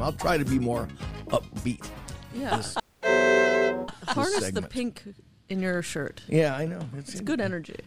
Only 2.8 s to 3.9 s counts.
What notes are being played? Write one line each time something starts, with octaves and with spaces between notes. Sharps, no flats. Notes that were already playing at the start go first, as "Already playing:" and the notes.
E2 F#3 G4 A4 C5 E5